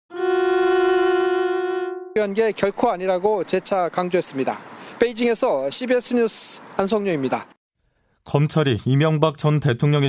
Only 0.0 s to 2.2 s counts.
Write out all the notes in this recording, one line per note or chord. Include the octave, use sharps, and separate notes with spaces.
F4 F#4